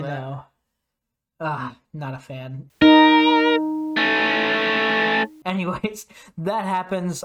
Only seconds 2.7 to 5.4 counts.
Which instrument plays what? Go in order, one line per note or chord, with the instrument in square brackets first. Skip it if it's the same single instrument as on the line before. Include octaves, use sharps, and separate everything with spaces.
[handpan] D#4 [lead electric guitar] A#4
[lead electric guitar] A3 C#4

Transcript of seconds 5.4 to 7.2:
Anyways, that happens.